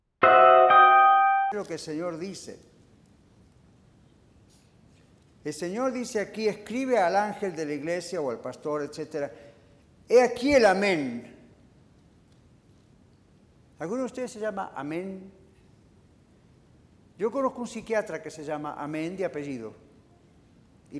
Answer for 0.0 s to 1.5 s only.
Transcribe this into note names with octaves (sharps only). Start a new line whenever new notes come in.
F#4 C5 D#5 E5 F#5
G5 D#6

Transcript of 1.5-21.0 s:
lo que el Señor dice. El Señor dice aquí, escribe al ángel de la iglesia o al pastor, etc. He aquí el amén. ¿Alguno de ustedes se llama amén? Yo conozco un psiquiatra que se llama amén de apellido. Y